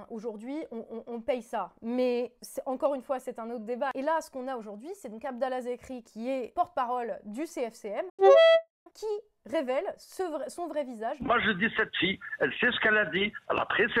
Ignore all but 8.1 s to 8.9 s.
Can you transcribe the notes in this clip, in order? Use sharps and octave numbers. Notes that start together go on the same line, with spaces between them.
G4
C#5
E5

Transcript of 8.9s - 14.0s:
qui révèle son vrai visage. Moi, je dis cette fille, elle sait ce qu'elle a dit, elle a pris ses